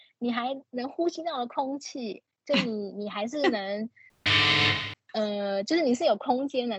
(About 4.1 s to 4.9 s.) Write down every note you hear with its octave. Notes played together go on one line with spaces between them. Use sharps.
G#2 D3